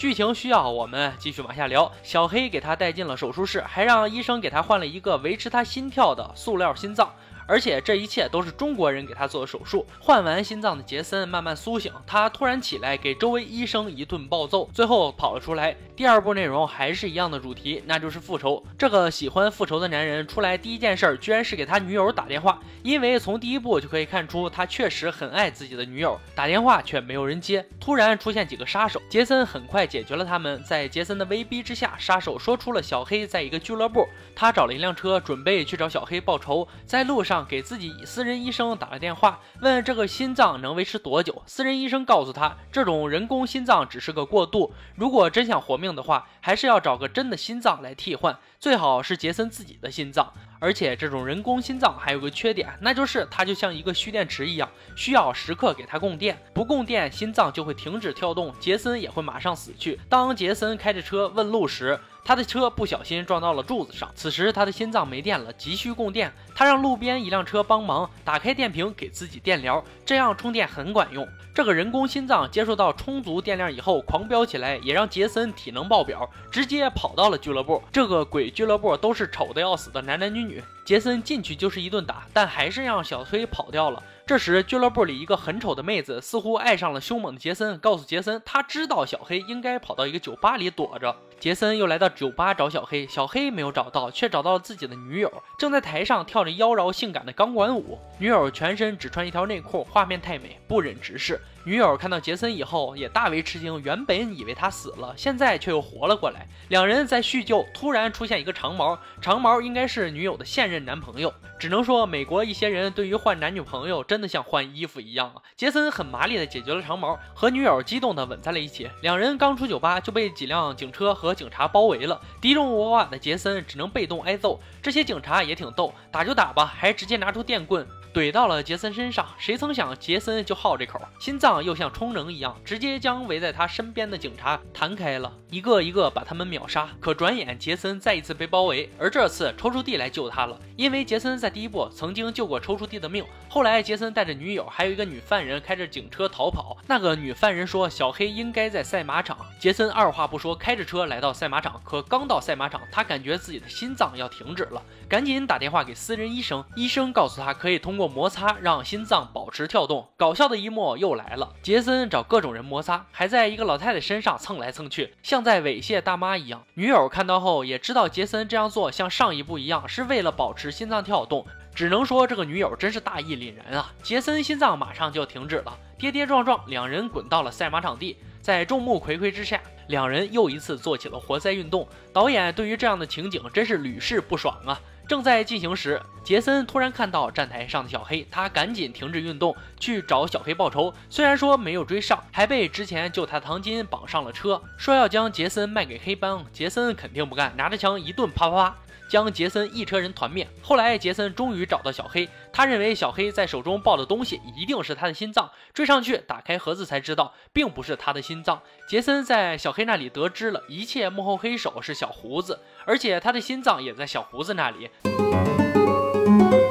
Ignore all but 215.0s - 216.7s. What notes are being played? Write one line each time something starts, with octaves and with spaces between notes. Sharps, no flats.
C5
G#4
F#2
D3
D4
G#4
C#5
G#4
G#3
F#4
C5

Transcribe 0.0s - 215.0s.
剧情需要我们继续往下聊。小黑给他带进了手术室，还让医生给他换了一个维持他心跳的塑料心脏。而且这一切都是中国人给他做的手术。换完心脏的杰森慢慢苏醒，他突然起来给周围医生一顿暴揍，最后跑了出来。第二部内容还是一样的主题，那就是复仇。这个喜欢复仇的男人出来第一件事居然是给他女友打电话，因为从第一部就可以看出他确实很爱自己的女友。打电话却没有人接，突然出现几个杀手，杰森很快解决了他们。在杰森的威逼之下，杀手说出了小黑在一个俱乐部，他找了一辆车准备去找小黑报仇，在路上。给自己私人医生打了电话，问这个心脏能维持多久。私人医生告诉他，这种人工心脏只是个过渡，如果真想活命的话，还是要找个真的心脏来替换，最好是杰森自己的心脏。而且这种人工心脏还有个缺点，那就是它就像一个蓄电池一样，需要时刻给它供电，不供电心脏就会停止跳动，杰森也会马上死去。当杰森开着车问路时，他的车不小心撞到了柱子上，此时他的心脏没电了，急需供电。他让路边一辆车帮忙打开电瓶给自己电疗，这样充电很管用。这个人工心脏接受到充足电量以后狂飙起来，也让杰森体能爆表，直接跑到了俱乐部。这个鬼俱乐部都是丑的要死的男男女女，杰森进去就是一顿打，但还是让小崔跑掉了。这时，俱乐部里一个很丑的妹子似乎爱上了凶猛的杰森，告诉杰森，他知道小黑应该跑到一个酒吧里躲着。杰森又来到酒吧找小黑，小黑没有找到，却找到了自己的女友，正在台上跳着妖娆性感的钢管舞。女友全身只穿一条内裤，画面太美，不忍直视。女友看到杰森以后也大为吃惊，原本以为他死了，现在却又活了过来。两人在叙旧，突然出现一个长毛，长毛应该是女友的现任男朋友。只能说，美国一些人对于换男女朋友真的像换衣服一样啊！杰森很麻利的解决了长毛，和女友激动的吻在了一起。两人刚出酒吧就被几辆警车和警察包围了，敌众我寡的杰森只能被动挨揍。这些警察也挺逗，打就打吧，还直接拿出电棍。怼到了杰森身上，谁曾想杰森就好这口，心脏又像充能一样，直接将围在他身边的警察弹开了，一个一个把他们秒杀。可转眼杰森再一次被包围，而这次抽出地来救他了，因为杰森在第一部曾经救过抽出弟的命。后来杰森带着女友还有一个女犯人开着警车逃跑，那个女犯人说小黑应该在赛马场，杰森二话不说开着车来到赛马场，可刚到赛马场，他感觉自己的心脏要停止了，赶紧打电话给私人医生，医生告诉他可以通。过摩擦让心脏保持跳动，搞笑的一幕又来了。杰森找各种人摩擦，还在一个老太太身上蹭来蹭去，像在猥亵大妈一样。女友看到后也知道杰森这样做像上一部一样是为了保保持心脏跳动，只能说这个女友真是大义凛然啊！杰森心脏马上就停止了，跌跌撞撞，两人滚到了赛马场地，在众目睽睽之下，两人又一次做起了活塞运动。导演对于这样的情景真是屡试不爽啊！正在进行时，杰森突然看到站台上的小黑，他赶紧停止运动去找小黑报仇。虽然说没有追上，还被之前救他的唐金绑上了车，说要将杰森卖给黑帮。杰森肯定不干，拿着枪一顿啪啪啪。将杰森一车人团灭。后来，杰森终于找到小黑，他认为小黑在手中抱的东西一定是他的心脏。追上去打开盒子，才知道并不是他的心脏。杰森在小黑那里得知了一切幕后黑手是小胡子，而且他的心脏也在小胡子那里。